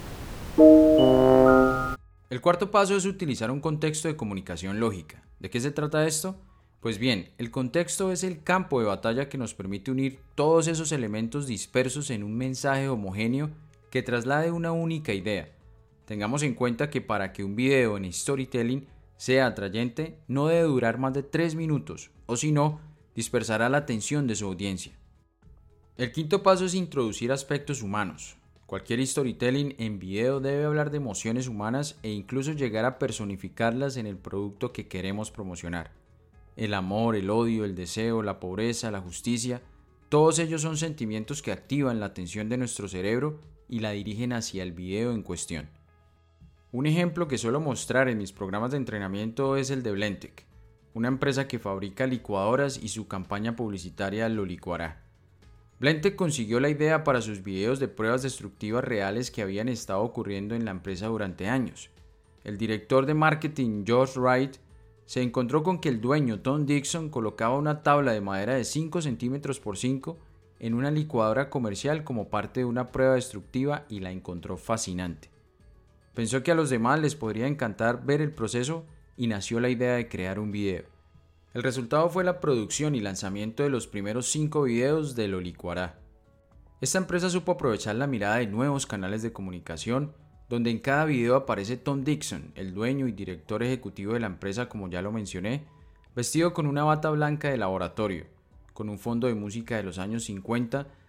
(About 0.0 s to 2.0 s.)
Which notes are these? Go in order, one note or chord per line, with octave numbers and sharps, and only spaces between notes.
D#4 A#4 D#5
C3 F#7
D#6 F6